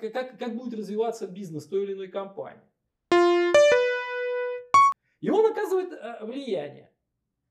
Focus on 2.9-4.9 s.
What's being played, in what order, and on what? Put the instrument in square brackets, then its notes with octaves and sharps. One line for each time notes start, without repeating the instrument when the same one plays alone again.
[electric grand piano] F4
D5
B4
C#6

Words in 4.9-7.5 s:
И он оказывает э, влияние.